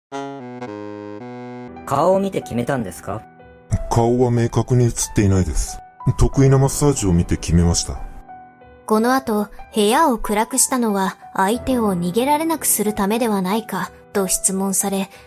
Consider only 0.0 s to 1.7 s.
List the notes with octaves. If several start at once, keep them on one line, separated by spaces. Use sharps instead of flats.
C#3
B2
B2
G#2
B2